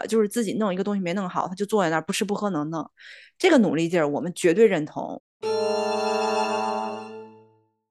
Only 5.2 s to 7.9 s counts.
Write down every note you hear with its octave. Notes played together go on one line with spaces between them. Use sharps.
A2 G#3 A4 A5 F6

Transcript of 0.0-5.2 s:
就是自己弄一个东西没弄好，他就坐在那儿不吃不喝能弄，这个努力劲儿我们绝对认同。